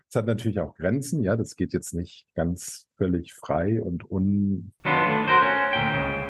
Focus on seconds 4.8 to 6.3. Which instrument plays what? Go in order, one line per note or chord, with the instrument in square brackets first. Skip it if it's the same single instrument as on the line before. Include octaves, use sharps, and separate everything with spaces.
[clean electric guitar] D#3 F#3 B3 D4 F4
A3 D4
F#4 A#4 C5
C#4
D2 A#2 G5
C#2 C#3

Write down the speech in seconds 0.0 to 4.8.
Es hat natürlich auch Grenzen, ja, das geht jetzt nicht ganz völlig frei und un,